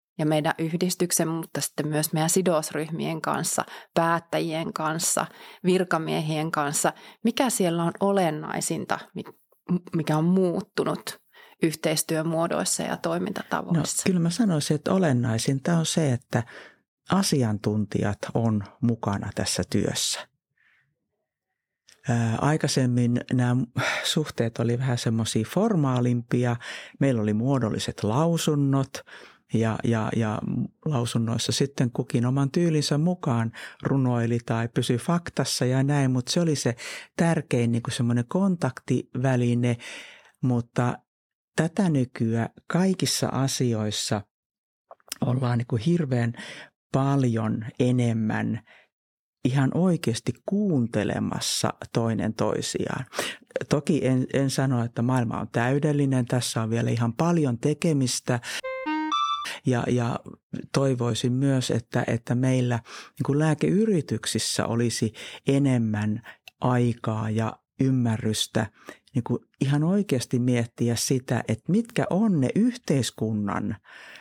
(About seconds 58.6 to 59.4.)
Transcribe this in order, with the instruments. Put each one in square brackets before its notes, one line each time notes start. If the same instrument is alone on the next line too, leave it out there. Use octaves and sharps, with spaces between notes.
[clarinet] C5
D#4
[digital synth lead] D6 [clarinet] E6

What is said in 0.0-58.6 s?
ja meidän yhdistyksen, mutta sitten myös meidän sidosryhmien kanssa, päättäjien kanssa, virkamiehien kanssa. Mikä siellä on olennaisinta, mikä on muuttunut yhteistyömuodoissa ja toimintatavoissa? No, kyllä mä sanoisin, että olennaisinta on se, että asiantuntijat on mukana tässä työssä. Aikaisemmin nämä suhteet oli vähän semmoisia formaalimpia. Meillä oli muodolliset lausunnot, ja, ja, ja lausunnoissa sitten kukin oman tyylinsä mukaan runoili tai pysyi faktassa ja näin, mutta se oli se tärkein niin kuin semmoinen kontaktiväline, mutta tätä nykyään kaikissa asioissa ollaan niin kuin hirveän paljon enemmän ihan oikeasti kuuntelemassa toinen toisiaan. Toki en, en sano, että maailma on täydellinen, tässä on vielä ihan paljon tekemistä